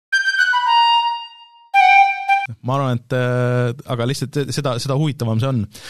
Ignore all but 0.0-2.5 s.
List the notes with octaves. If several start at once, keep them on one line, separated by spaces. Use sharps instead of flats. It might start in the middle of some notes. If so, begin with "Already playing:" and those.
G6
G6
F#6
B5
A#5
G5
F#5
G5
G5